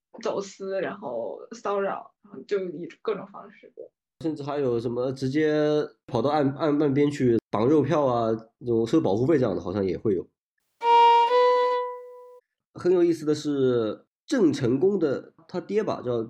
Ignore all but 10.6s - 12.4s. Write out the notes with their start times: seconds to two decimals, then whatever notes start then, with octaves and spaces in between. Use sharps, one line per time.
10.84 A#4
11.31 B4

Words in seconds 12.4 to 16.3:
很有意思的是，郑成功的他爹吧，叫